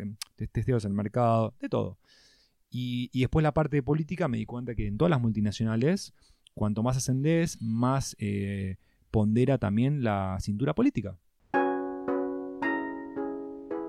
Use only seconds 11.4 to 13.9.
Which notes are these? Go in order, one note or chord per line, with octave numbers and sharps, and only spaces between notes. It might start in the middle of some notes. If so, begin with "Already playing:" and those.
C#4 F#4 B4 G#5
C#4 F#4 B4
C#4 E4 G#4 A#5
C#4 E4 G#4
E4 G#4 B4